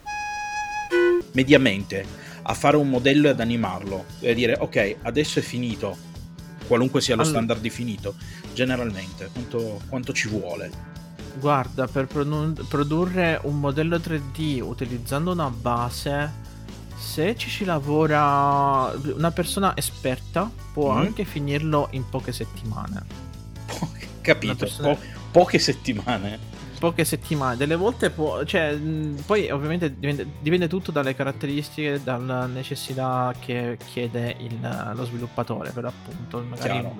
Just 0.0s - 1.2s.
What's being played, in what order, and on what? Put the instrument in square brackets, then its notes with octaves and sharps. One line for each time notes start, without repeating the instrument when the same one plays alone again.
[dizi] G#5
[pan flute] F4 [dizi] B4